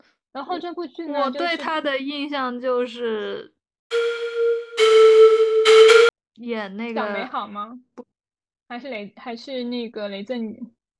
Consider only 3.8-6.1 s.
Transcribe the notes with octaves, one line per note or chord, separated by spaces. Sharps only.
A#4
A4
A4
A#4